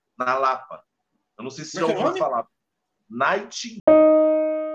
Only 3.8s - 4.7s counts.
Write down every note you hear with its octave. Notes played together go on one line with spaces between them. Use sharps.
D#4